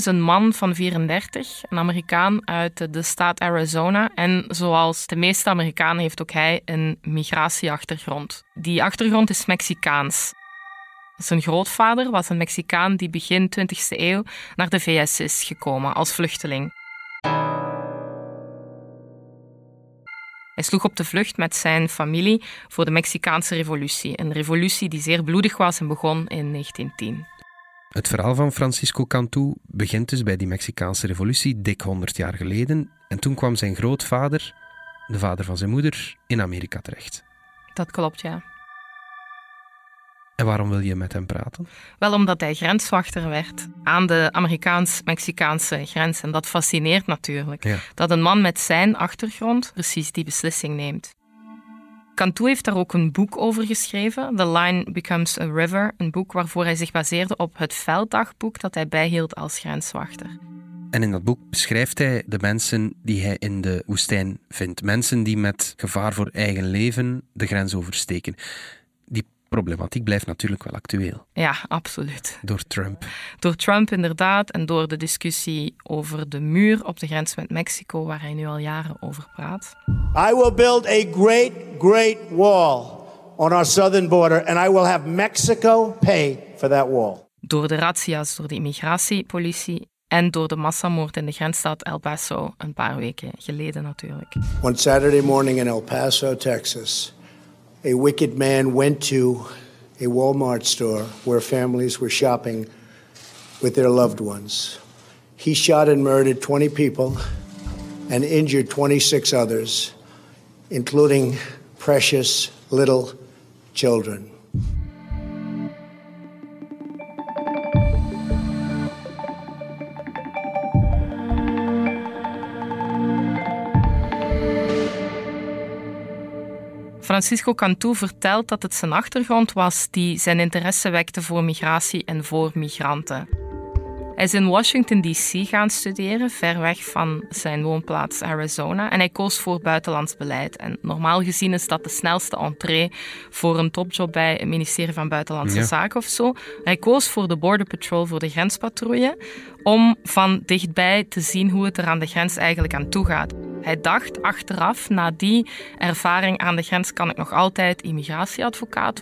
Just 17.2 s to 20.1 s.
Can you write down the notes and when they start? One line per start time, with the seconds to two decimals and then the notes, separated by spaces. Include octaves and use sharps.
17.24 B2 D#3 F#3 D4 E4 G#4